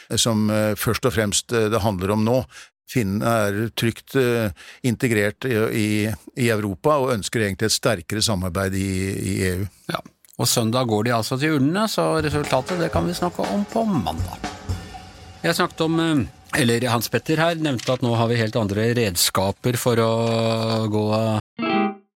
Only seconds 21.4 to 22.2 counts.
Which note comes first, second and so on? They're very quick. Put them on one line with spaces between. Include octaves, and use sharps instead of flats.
A#3 E4 G#4 G4 G#3